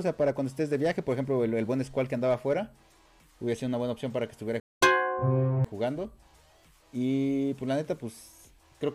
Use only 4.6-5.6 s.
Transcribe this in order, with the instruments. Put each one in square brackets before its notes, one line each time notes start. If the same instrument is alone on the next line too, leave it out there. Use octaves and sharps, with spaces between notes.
[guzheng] F#4 C5 G#5
[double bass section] C3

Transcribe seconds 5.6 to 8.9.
jugando. Y pues la neta, pues creo